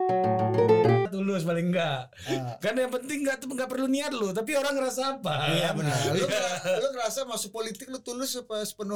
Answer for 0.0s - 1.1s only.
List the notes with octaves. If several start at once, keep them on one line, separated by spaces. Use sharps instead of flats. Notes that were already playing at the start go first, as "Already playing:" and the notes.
Already playing: F#4
F#3
A2
A2
F#3 A#4
F3 A4
A#2 G4 G#4